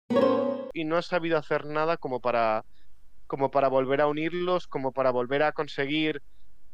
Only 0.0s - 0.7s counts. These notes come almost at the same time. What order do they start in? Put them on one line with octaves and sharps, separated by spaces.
B3 A#4 C#5 C#4 C5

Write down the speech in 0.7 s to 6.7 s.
y no ha sabido hacer nada como para, como para volver a unirlos, como para volver a conseguir